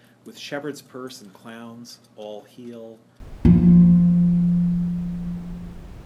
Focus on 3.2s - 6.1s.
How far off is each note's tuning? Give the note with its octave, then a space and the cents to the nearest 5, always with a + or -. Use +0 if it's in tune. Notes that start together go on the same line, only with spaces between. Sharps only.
F3 +0 F4 +0